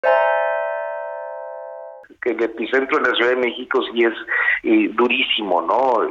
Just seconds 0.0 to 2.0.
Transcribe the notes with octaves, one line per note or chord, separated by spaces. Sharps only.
C5 D5 E5 G#5 A#5 C6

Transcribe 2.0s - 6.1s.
que el epicentro en la Ciudad de México sí es eh, durísimo, ¿no?